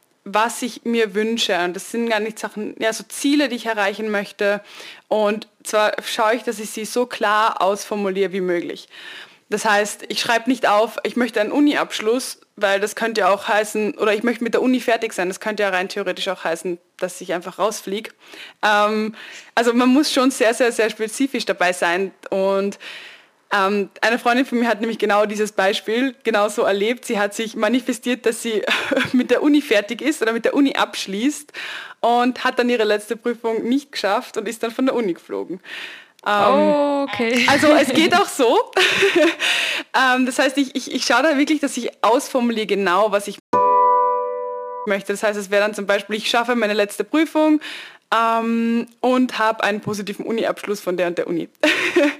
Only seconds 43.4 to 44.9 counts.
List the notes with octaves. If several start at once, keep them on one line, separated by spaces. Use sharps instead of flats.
B4 D5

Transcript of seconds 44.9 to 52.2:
möchte. Das heißt, es wäre dann zum Beispiel, ich schaffe meine letzte Prüfung ähm, und habe einen positiven Uni-Abschluss von der und der Uni.